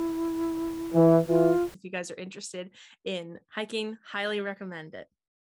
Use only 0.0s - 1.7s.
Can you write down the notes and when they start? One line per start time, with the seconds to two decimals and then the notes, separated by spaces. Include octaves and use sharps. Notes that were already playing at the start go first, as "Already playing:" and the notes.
Already playing: E4
0.94 E3
1.28 E3 F4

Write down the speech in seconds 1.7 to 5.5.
If you guys are interested in hiking, highly recommend it.